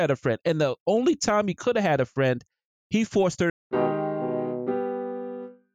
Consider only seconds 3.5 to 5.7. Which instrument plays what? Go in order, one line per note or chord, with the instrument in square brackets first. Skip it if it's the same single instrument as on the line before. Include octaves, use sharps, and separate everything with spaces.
[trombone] B2 [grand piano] D#3 G#3 D#4 G4
[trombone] B2
[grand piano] G3 B3 G4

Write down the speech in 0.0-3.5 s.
had a friend. And the only time he could have had a friend, he forced her